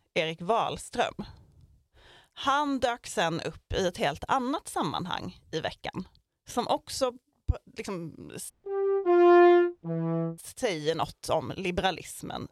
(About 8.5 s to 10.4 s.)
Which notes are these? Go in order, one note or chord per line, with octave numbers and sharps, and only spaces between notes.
G4
F4
E3